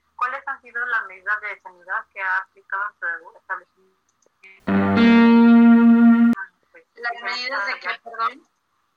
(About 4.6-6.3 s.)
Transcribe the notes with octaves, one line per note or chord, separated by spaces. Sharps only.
G2
A#3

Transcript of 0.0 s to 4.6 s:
¿cuáles han sido las medidas de sanidad que ha aplicado su establecimiento?